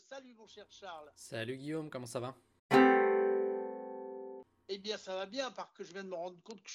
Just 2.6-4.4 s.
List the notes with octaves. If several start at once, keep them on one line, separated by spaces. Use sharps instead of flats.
G3 A3 B3 C4 G4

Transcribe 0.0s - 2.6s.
Salut, mon cher Charles. Salut, Guillaume. Comment ça va?